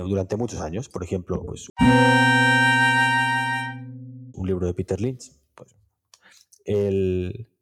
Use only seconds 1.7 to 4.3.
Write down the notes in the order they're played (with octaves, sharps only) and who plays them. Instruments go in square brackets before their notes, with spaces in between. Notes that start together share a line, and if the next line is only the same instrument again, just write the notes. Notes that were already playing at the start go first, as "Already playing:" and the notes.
[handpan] B2 B3 C4 [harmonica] G5 A#5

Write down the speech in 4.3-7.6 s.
un libro de Peter Lynch, pues, el,